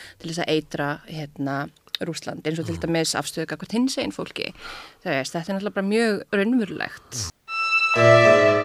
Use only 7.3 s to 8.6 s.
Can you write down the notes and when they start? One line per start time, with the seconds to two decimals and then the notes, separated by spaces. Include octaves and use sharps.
7.50 E6
7.96 A#2 D5 E5
8.25 G#2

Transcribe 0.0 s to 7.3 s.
til þess að eitra hérna Rúsland eins og til dæmis afstöðu hvað hins einn fólki Þess, þetta er náttúrulega bara mjög raunverulegt.